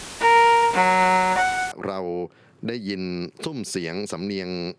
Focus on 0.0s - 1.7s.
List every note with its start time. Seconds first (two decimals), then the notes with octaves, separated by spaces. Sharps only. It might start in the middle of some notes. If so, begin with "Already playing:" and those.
0.20 A#4
0.74 F#3
1.38 F#5